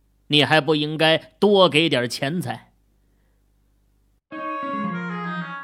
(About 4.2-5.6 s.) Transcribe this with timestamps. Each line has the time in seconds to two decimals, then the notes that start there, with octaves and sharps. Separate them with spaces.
4.32 D#4 C#5
4.63 C#4
4.73 G#3
4.84 F3
4.93 A#4
5.10 G#4
5.25 D#4
5.41 C#4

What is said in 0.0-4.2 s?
你还不应该多给点钱财？